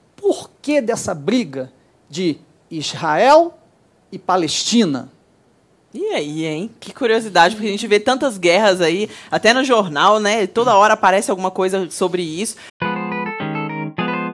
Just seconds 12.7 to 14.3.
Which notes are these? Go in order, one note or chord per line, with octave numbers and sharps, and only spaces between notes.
F3 G#3 B3 B4
C5
B4
A4
D#3 G#3 C#4 G4
A4
A#4
F3 G#3 B3 G#4
B4
C5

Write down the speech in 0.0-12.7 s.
por que dessa briga de Israel e Palestina. E aí, hein? Que curiosidade, porque a gente vê tantas guerras aí, até no jornal, né? Toda hora aparece alguma coisa sobre isso.